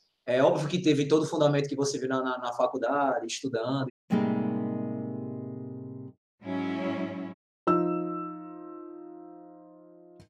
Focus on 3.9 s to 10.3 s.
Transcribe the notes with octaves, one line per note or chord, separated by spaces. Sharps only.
A2 C3 G3 G#3 A#3 D#4
G#2 F#3 C#4 E4
F3 D#4 E6